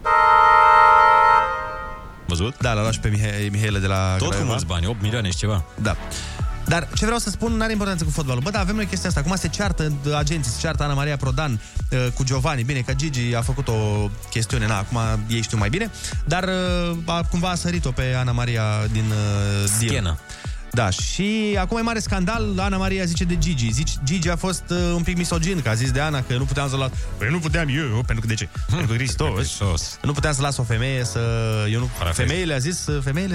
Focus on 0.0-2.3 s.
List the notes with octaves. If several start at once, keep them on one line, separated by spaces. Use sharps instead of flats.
A4 A#4 C5 D#5